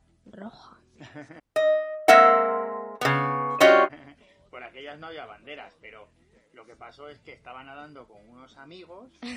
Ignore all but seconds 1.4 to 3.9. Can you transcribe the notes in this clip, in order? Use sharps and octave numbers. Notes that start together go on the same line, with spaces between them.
D#5
G#3 A#3 C4 A#4 E5 F#5
C#3 B3
G3 C#4 F4 F#4 C#5 D#5